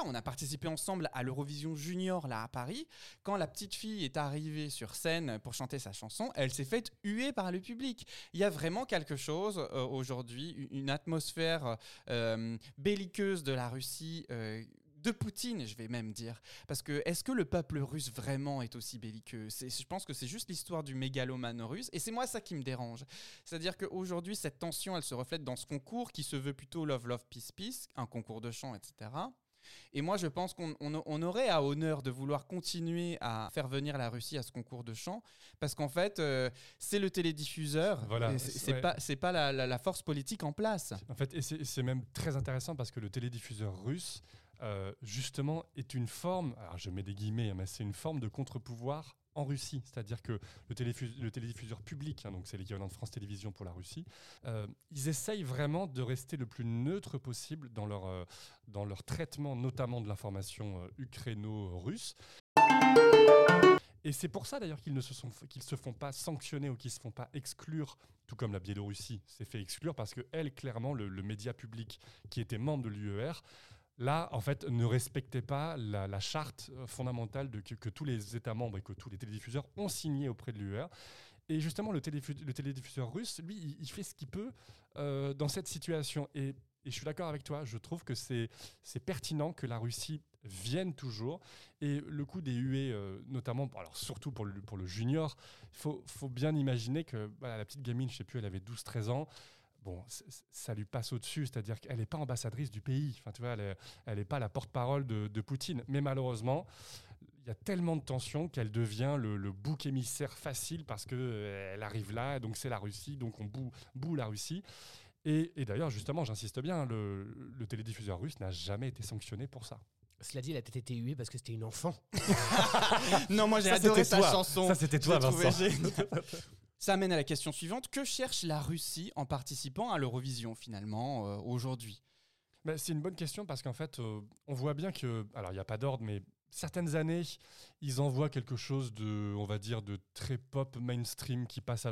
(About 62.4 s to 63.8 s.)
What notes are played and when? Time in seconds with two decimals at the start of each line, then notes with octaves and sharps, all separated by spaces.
62.57 A5
62.70 C4
62.81 C4
62.96 A#4
63.13 A4
63.28 D5
63.48 F3
63.63 F#4